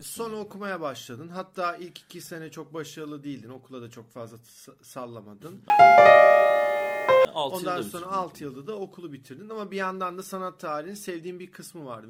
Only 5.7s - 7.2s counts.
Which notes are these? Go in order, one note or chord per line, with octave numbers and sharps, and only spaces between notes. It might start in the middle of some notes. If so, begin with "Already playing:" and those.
Already playing: G#5
F5
D5
D#5
C5